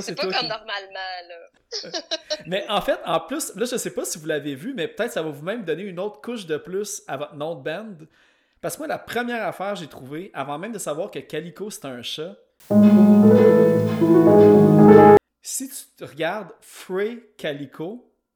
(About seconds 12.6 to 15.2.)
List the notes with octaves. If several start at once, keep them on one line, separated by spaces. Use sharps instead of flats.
A2 G#3 G#4
F#3
A2 A4
B4
A3 A4
E3
A2
E3 E4
F#4
G#2 G#3 G#4
D#3 F#3
G#2 G#4
A4
G#3 G#4